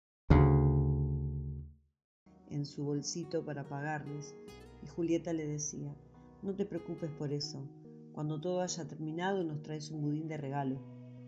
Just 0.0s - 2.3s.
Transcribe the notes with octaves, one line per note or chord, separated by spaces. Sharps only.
D2 C#3